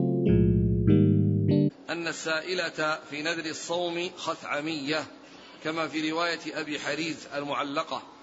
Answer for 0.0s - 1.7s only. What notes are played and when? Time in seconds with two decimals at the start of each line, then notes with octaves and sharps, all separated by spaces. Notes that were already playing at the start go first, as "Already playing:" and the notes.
Already playing: C#3 F#3 A3 C4 F4
0.26 B1 A2 F3 G#3
0.87 G#2 D#3 G3 A#3
1.48 D3 G3 A#3 D4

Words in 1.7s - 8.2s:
أن السائلة في نذر الصوم خثعمية كما في رواية أبي حريز المعلقة.